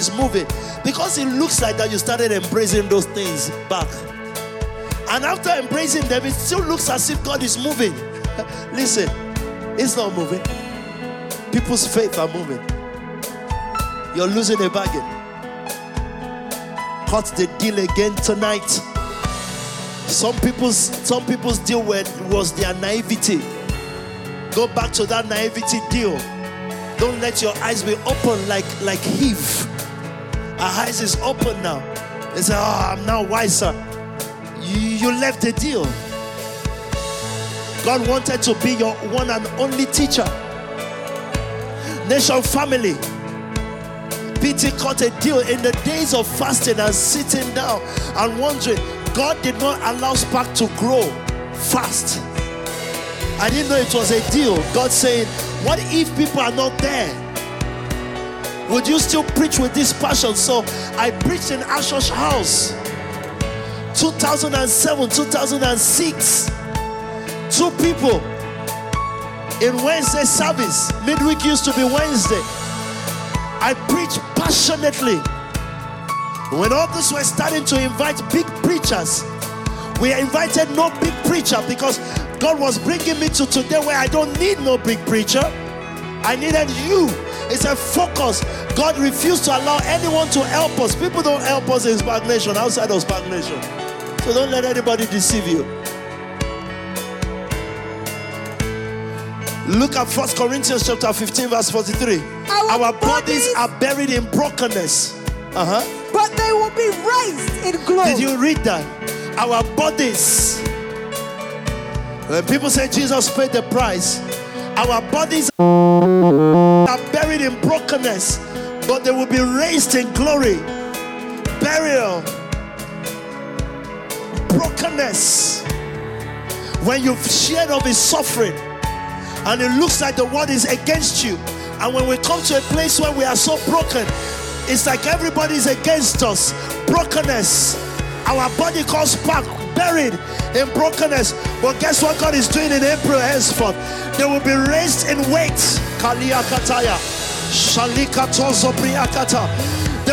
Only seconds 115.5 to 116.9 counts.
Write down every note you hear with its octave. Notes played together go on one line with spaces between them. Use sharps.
F3
F3
F#3
F3
C#3
D#3
F3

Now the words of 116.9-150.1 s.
are buried in brokenness, but they will be raised in glory. Burial. Brokenness. When you've shared of his suffering, and it looks like the world is against you. And when we come to a place where we are so broken, It's like everybody's against us. Brokenness. Our body calls back, buried in brokenness. But guess what God is doing in April henceforth? They will be raised in weight. Kalia Kataya. Shalika They